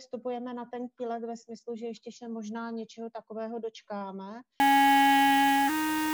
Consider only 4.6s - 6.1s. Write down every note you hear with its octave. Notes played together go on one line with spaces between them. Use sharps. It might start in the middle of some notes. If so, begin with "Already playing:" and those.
Already playing: C#4
D#4